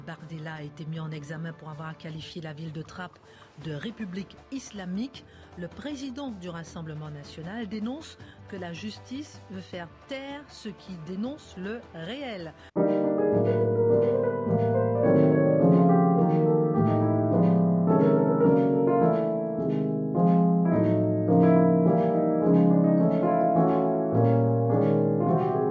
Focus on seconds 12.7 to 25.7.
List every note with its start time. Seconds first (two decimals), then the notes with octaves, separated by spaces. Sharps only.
12.76 D3 G3 A#3 D4 D#4
13.04 D4
13.18 G#4
13.32 A2 F#3 A#3 D4 A#4
13.47 B4
13.61 B4
13.75 A#4
13.89 D3 G3 B3 D4 A#4
14.03 B4
14.13 C5
14.23 B4
14.46 A2 E3 G3 A#3
14.74 C5
14.95 D5
15.03 C3 D#3 F#3 A3 C4 C#5
15.32 C#5
15.46 D5
15.60 C#3 F3 A3 C4 G#4
15.74 F4
15.89 G4
16.16 D#3 F#3 A#3
16.45 A4
16.74 A2 E3 A3 G4
16.87 D#4
17.01 E4
17.17 G4
17.30 D3 F3 G#3 B3 D4
17.87 C3 D#3 G#3 C#4 A4
18.02 A#4
18.16 A#4
18.27 B4
18.40 C#3 F#3 A#3 D4 A#4
18.72 A4
18.87 F4
19.01 E3 A3 D4 E4
19.58 C3 D#3 G#3
20.14 F3 G#3 C4 F4
20.65 E4
20.72 A2 F#3 A3 D#4
21.28 C#3 F3 A#3 D#4
21.43 E4
21.56 E4
21.85 E3 G3 A#3
22.14 D#4
22.42 C#3 F3 G#3
22.70 D4
22.84 D#4
22.98 E3 A3 C#4 D#4
23.23 F4
23.27 E4
23.41 F4
23.55 E3 A3 C#4 F#4
23.70 F4
23.84 E4
24.12 A#2 G3 A#3 C#4
24.69 D#3 G#3 C#4 D4
25.20 F4
25.26 C3 E3 G3 C4 F#4
25.40 G4
25.54 G#4